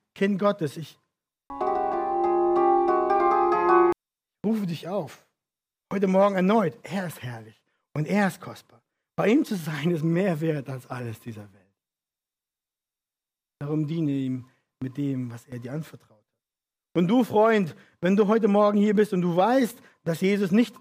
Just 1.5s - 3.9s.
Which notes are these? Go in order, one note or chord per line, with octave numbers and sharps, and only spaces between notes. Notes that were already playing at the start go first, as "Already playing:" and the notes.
Already playing: C#4 B4
G#3 F#4
G4
F#4
F4 G4
G#3 G#4
C#4 G4
G#3 F#4
G4
F4
G#4
F3 G#4
F#4